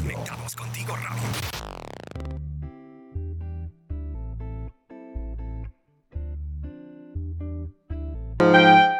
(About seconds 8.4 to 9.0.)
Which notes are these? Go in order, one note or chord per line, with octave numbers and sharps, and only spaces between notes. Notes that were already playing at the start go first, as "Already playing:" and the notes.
Already playing: G#2 F3
G5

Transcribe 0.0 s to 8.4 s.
Conectados contigo radio.